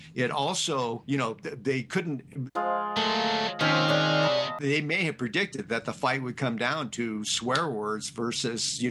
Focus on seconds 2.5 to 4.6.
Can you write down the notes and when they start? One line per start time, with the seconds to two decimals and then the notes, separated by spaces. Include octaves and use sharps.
2.55 F3 G#3 F4
2.96 D2 F#3 A3 A#3
3.61 C3 D#3 F3 A#3 C4 C#4 F6
3.88 D4 G#4 C#5 D5
4.23 D#5 A5 B5